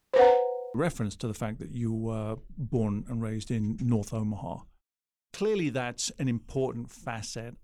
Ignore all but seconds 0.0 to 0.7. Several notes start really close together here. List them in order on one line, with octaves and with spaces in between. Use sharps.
C5 B4 F#5 A#5